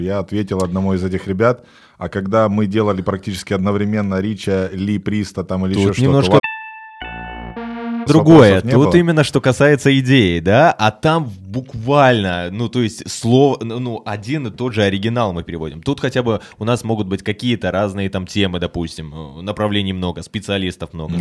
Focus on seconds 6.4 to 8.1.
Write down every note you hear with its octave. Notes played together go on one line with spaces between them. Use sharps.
A5
A#1 F#5 A5
A#3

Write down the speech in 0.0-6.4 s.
Я ответил одному из этих ребят, а когда мы делали практически одновременно Рича, Ли, Приста там или Тут еще что-то, немножко